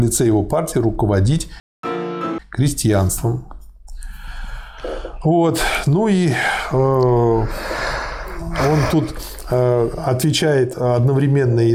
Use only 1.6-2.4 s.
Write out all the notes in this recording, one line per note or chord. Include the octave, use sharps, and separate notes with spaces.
F#2 D3 F3 A#3 E6
A2 E3 A3 C4 E6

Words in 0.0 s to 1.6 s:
лице его партии руководить